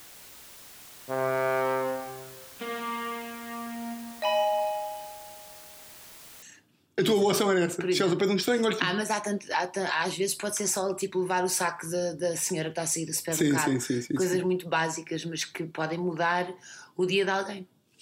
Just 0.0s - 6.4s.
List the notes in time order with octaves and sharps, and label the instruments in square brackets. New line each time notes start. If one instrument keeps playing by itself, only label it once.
[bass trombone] C3
[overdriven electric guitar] A#3
[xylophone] D#5 G#5 B5